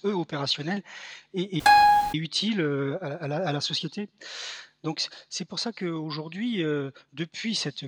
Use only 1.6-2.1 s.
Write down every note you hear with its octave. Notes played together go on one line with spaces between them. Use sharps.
G#5